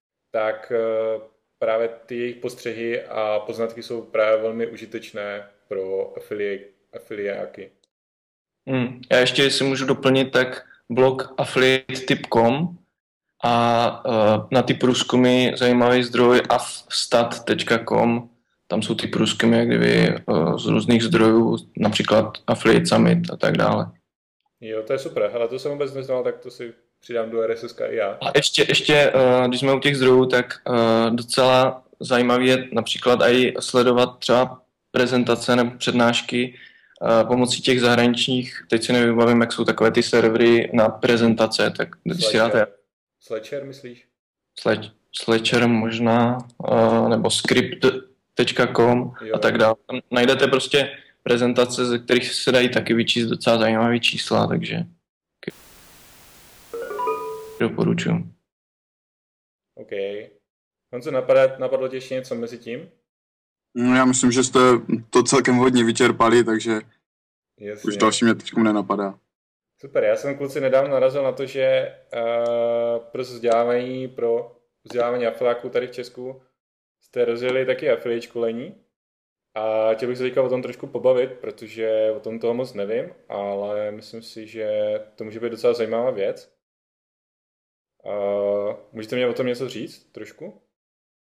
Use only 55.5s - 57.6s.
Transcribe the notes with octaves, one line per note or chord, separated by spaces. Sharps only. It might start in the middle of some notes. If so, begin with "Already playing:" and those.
A#4
C5
G#4
B5
A4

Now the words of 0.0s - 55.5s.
tak eh, právě ty jejich postřehy a poznatky jsou právě velmi užitečné pro affiliate, afiliáky. Hmm. Já ještě, si můžu doplnit, tak blog affiliate.com a uh, na ty průzkumy zajímavý zdroj affstat.com, tam jsou ty průzkumy jak kdyby uh, z různých zdrojů, například Affiliate Summit a tak dále. Jo, to je super, ale to jsem vůbec neznal, tak to si přidám do RSS i já. A ještě, ještě uh, když jsme u těch zdrojů, tak uh, docela zajímavý je například i sledovat třeba prezentace nebo přednášky pomocí těch zahraničních, teď si nevybavím, jak jsou takové ty servery na prezentace, tak když si dáte... Sledger, myslíš? Sledger možná, uh, nebo script.com a tak dále. Tam najdete prostě prezentace, ze kterých se dají taky vyčíst docela zajímavé čísla, takže taky